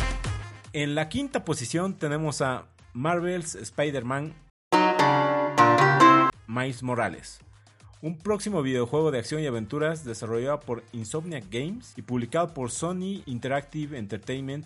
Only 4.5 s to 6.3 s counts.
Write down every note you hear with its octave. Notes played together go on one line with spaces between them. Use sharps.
F#3 D#4
C#3 D4
A#2 D4
C#3 G4
C4 E4 C5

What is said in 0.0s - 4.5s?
En la quinta posición tenemos a Marvel's Spider-Man